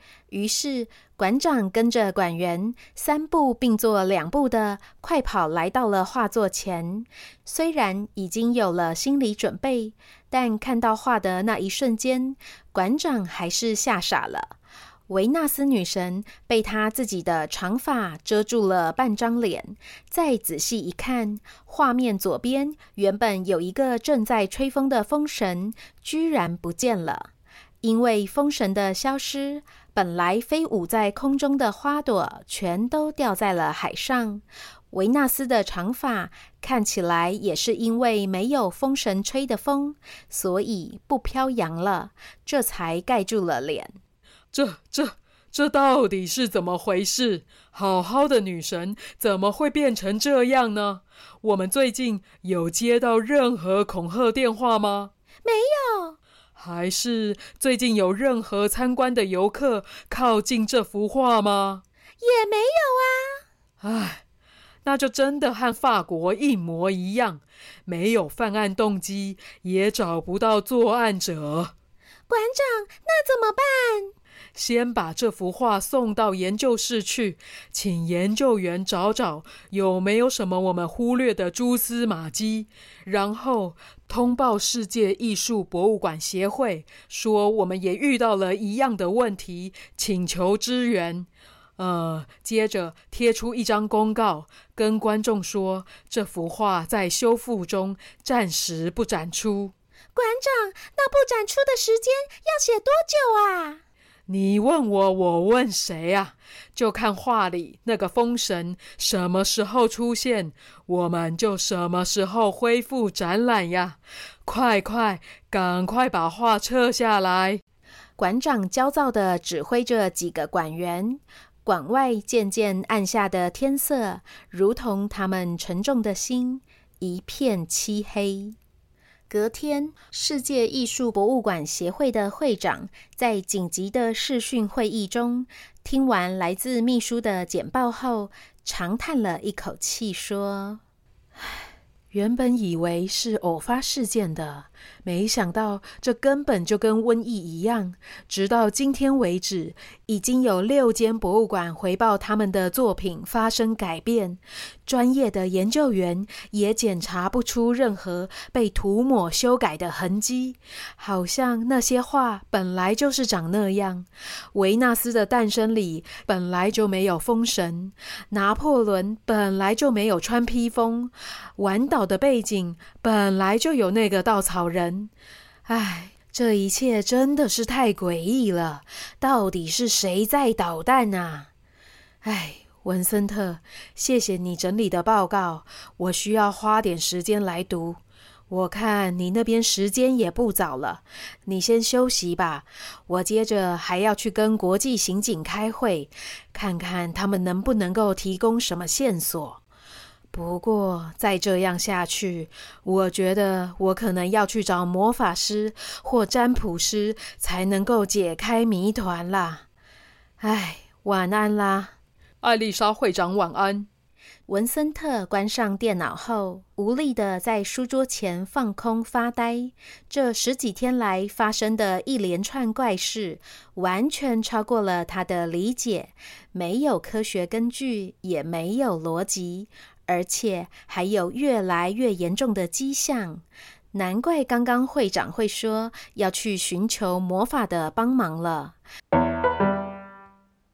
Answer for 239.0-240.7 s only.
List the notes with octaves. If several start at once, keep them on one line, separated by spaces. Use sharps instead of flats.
E2 C#5
B4
G3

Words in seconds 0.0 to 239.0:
于是，馆长跟着馆员三步并作两步的快跑来到了画作前。虽然已经有了心理准备，但看到画的那一瞬间，馆长还是吓傻了。维纳斯女神被她自己的长发遮住了半张脸。再仔细一看，画面左边原本有一个正在吹风的风神，居然不见了。因为风神的消失，本来飞舞在空中的花朵全都掉在了海上。维纳斯的长发看起来也是因为没有风神吹的风，所以不飘扬了，这才盖住了脸。这、这、这到底是怎么回事？好好的女神怎么会变成这样呢？我们最近有接到任何恐吓电话吗？没有。还是最近有任何参观的游客靠近这幅画吗？也没有啊。唉，那就真的和法国一模一样，没有犯案动机，也找不到作案者。馆长，那怎么办？先把这幅画送到研究室去，请研究员找找有没有什么我们忽略的蛛丝马迹，然后通报世界艺术博物馆协会，说我们也遇到了一样的问题，请求支援。呃，接着贴出一张公告，跟观众说这幅画在修复中，暂时不展出。馆长，那不展出的时间要写多久啊？你问我，我问谁啊？就看画里那个风神什么时候出现，我们就什么时候恢复展览呀！快快，赶快把画撤下来！馆长焦躁地指挥着几个馆员，馆外渐渐暗下的天色，如同他们沉重的心，一片漆黑。隔天，世界艺术博物馆协会的会长在紧急的视讯会议中，听完来自秘书的简报后，长叹了一口气，说：“，原本以为是偶发事件的，没想到这根本就跟瘟疫一样。直到今天为止，已经有六间博物馆回报他们的作品发生改变，专业的研究员也检查不出任何被涂抹修改的痕迹，好像那些画本来就是长那样。维纳斯的诞生里本来就没有风神，拿破仑本来就没有穿披风，玩岛好的背景本来就有那个稻草人，唉，这一切真的是太诡异了。到底是谁在捣蛋啊？唉，文森特，谢谢你整理的报告，我需要花点时间来读。我看你那边时间也不早了，你先休息吧。我接着还要去跟国际刑警开会，看看他们能不能够提供什么线索。不过再这样下去，我觉得我可能要去找魔法师或占卜师，才能够解开谜团啦。唉，晚安啦，艾丽莎会长，晚安。文森特关上电脑后，无力地在书桌前放空发呆。这十几天来发生的一连串怪事，完全超过了他的理解，没有科学根据，也没有逻辑。而且还有越来越严重的迹象，难怪刚刚会长会说要去寻求魔法的帮忙了。